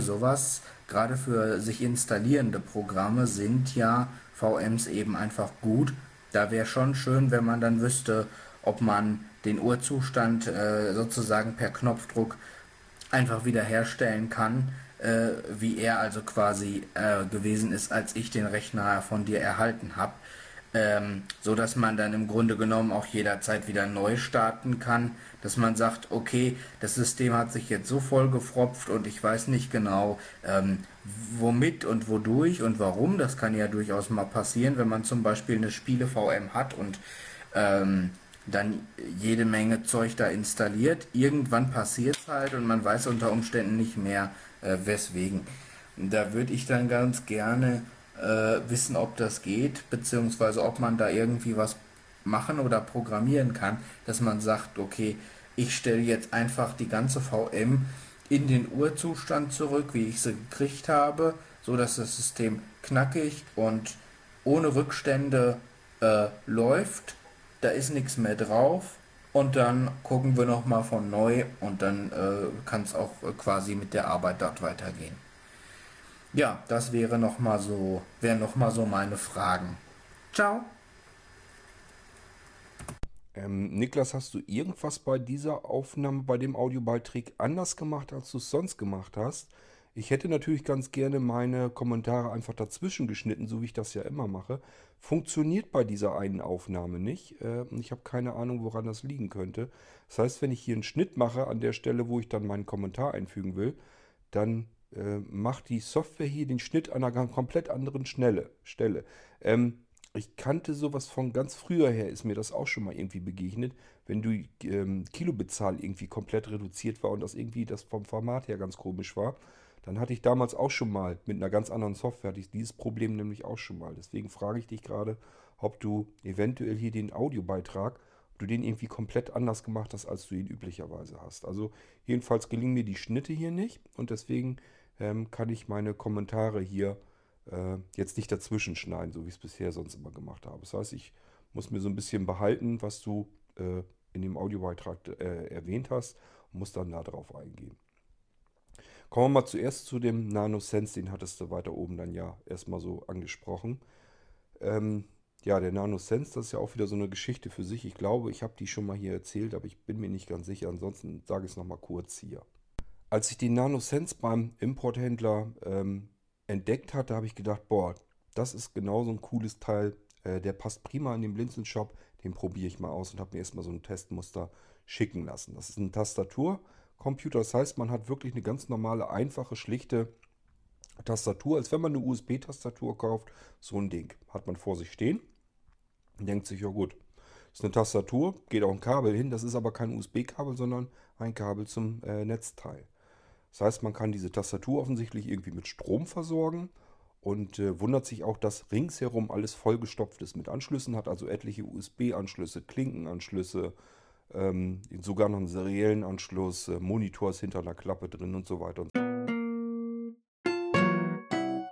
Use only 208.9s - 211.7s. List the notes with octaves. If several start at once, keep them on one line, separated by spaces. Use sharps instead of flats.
A#2 B3
A#3
F4 A5
E3 F#3 A#3 C#5
C2 E4 F#5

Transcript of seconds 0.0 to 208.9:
sowas, gerade für sich installierende Programme sind ja VMs eben einfach gut. Da wäre schon schön, wenn man dann wüsste, ob man den Urzustand äh, sozusagen per Knopfdruck einfach wiederherstellen kann, äh, wie er also quasi äh, gewesen ist, als ich den Rechner von dir erhalten habe ähm, so dass man dann im Grunde genommen auch jederzeit wieder neu starten kann, dass man sagt, okay, das System hat sich jetzt so voll gefropft und ich weiß nicht genau, ähm, womit und wodurch und warum. Das kann ja durchaus mal passieren, wenn man zum Beispiel eine Spiele-VM hat und ähm, dann jede Menge Zeug da installiert. Irgendwann passiert es halt und man weiß unter Umständen nicht mehr, äh, weswegen. Da würde ich dann ganz gerne äh, wissen, ob das geht, beziehungsweise ob man da irgendwie was machen oder programmieren kann, dass man sagt, okay, ich stelle jetzt einfach die ganze VM in den Urzustand zurück, wie ich sie gekriegt habe, so dass das System knackig und ohne Rückstände äh, läuft. Da ist nichts mehr drauf und dann gucken wir nochmal von neu und dann äh, kann es auch äh, quasi mit der Arbeit dort weitergehen. Ja, das wäre noch mal so, wären noch mal so meine Fragen. Ciao. Ähm, Niklas, hast du irgendwas bei dieser Aufnahme, bei dem Audiobeitrag anders gemacht, als du es sonst gemacht hast? Ich hätte natürlich ganz gerne meine Kommentare einfach dazwischen geschnitten, so wie ich das ja immer mache. Funktioniert bei dieser einen Aufnahme nicht. Äh, ich habe keine Ahnung, woran das liegen könnte. Das heißt, wenn ich hier einen Schnitt mache an der Stelle, wo ich dann meinen Kommentar einfügen will, dann äh, macht die Software hier den Schnitt an einer komplett anderen Stelle. Ähm, ich kannte sowas von ganz früher her, ist mir das auch schon mal irgendwie begegnet, wenn die ähm, Kilobezahl irgendwie komplett reduziert war und das irgendwie das vom Format her ganz komisch war. Dann hatte ich damals auch schon mal mit einer ganz anderen Software, hatte ich dieses Problem nämlich auch schon mal. Deswegen frage ich dich gerade, ob du eventuell hier den Audiobeitrag du den irgendwie komplett anders gemacht hast, als du ihn üblicherweise hast. Also jedenfalls gelingen mir die Schnitte hier nicht und deswegen ähm, kann ich meine Kommentare hier äh, jetzt nicht dazwischen schneiden, so wie ich es bisher sonst immer gemacht habe. Das heißt, ich muss mir so ein bisschen behalten, was du äh, in dem Audiobeitrag äh, erwähnt hast und muss dann darauf eingehen. Kommen wir mal zuerst zu dem NanoSense, den hattest du weiter oben dann ja erstmal so angesprochen. Ähm, ja, der NanoSense, das ist ja auch wieder so eine Geschichte für sich. Ich glaube, ich habe die schon mal hier erzählt, aber ich bin mir nicht ganz sicher. Ansonsten sage ich es nochmal kurz hier. Als ich die NanoSense beim Importhändler ähm, entdeckt hatte, habe ich gedacht, boah, das ist genau so ein cooles Teil. Äh, der passt prima in den Blinzeln-Shop. Den probiere ich mal aus und habe mir erstmal so ein Testmuster schicken lassen. Das ist ein Tastaturcomputer. Das heißt, man hat wirklich eine ganz normale, einfache, schlichte Tastatur, als wenn man eine USB-Tastatur kauft. So ein Ding hat man vor sich stehen. Denkt sich, ja gut, ist eine Tastatur, geht auch ein Kabel hin. Das ist aber kein USB-Kabel, sondern ein Kabel zum äh, Netzteil. Das heißt, man kann diese Tastatur offensichtlich irgendwie mit Strom versorgen und äh, wundert sich auch, dass ringsherum alles vollgestopft ist mit Anschlüssen, hat also etliche USB-Anschlüsse, Klinkenanschlüsse, ähm, sogar noch einen seriellen Anschluss, äh, Monitors hinter einer Klappe drin und so weiter und